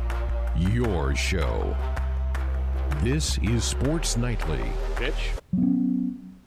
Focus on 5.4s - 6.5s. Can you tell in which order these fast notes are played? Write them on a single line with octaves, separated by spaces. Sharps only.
F#3 B3 C#4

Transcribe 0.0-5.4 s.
your show. This is Sports Nightly. Pitch.